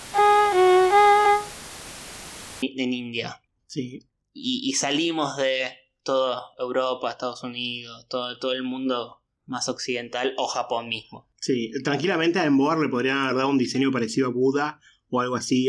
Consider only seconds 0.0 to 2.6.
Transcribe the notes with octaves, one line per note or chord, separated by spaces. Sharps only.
G#4
F#4
G#4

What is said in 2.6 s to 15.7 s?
en India. Sí. Y, y salimos de toda Europa, Estados Unidos, todo, todo el mundo más occidental o Japón mismo. Sí, tranquilamente a Emboar le podrían haber dado un diseño parecido a Buda o algo así